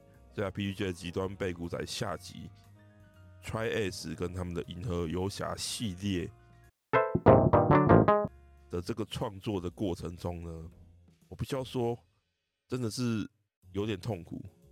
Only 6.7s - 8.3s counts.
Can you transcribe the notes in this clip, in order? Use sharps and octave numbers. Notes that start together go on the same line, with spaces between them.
A4 B4 C5 E5
A#1 D#2 G#2 C3
G2 A#2 D#3 G3
D3 F#3 D4
A1 F3 A#3
G#3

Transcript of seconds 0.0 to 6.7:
JRPG 的极端背骨仔下集，Tri-Ace 跟他们的银河游侠系列